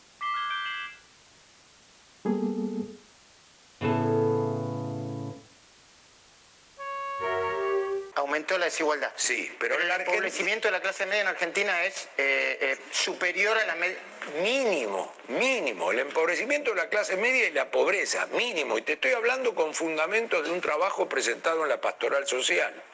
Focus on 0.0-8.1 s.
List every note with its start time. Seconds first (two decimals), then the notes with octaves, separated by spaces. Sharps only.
0.21 D6 B6 C7 G7
0.34 F6 F#6 G#6 G7
0.50 G6 D7 G7
0.65 G#6 C7 E7 F#7
2.25 G3 A#3 B3 G#4 A4
3.81 A2 C#3 B3 E4 A4
6.79 C#5
7.19 F#4 A#4 E5
7.51 G4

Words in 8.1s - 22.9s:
Aumentó la desigualdad. Sí, pero, el empobrecimiento de la clase media en Argentina es eh, eh, superior a la media. Mínimo, mínimo. El empobrecimiento de la clase media y la pobreza, mínimo. Y te estoy hablando con fundamentos de un trabajo presentado en la pastoral social.